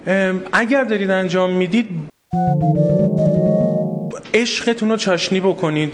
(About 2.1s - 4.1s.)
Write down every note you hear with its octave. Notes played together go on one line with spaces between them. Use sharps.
F3 F#5
D3
D#3 F5
F3 D5
F#3
G#3
F#3
D#3 D#5
F#3 D5
F3 D#5
G#3
A#3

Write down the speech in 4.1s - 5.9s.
عشقتون رو چاشنی بکنید.